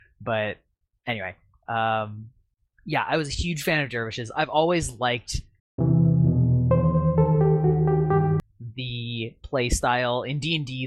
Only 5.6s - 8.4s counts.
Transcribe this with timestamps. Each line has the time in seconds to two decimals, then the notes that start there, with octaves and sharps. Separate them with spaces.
5.78 E2 C3 E3
6.24 E2 B2
6.71 E2 D#3 C5
7.18 D#2 D#3 A4
7.41 G4
7.64 D#3 F#4
7.67 D#2
7.88 G4
8.10 G2 D#3 G4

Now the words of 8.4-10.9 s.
the play style in D and D.